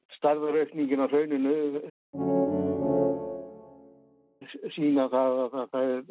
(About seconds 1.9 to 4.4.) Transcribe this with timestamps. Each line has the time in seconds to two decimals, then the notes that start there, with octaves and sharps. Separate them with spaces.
2.15 F2 D3 F#3 A3 C#4
2.45 F#2 D3 F#3 A3 D4
2.76 D2 C#3 F3 A3 C#4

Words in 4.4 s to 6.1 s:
sína það að það